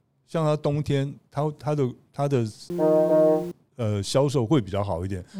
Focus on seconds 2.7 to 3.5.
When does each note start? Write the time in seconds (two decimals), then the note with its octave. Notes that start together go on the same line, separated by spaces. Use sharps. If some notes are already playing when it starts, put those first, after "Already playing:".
Already playing: F3
2.79 D#3
3.09 D#3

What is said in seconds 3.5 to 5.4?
呃销售会比较好一点。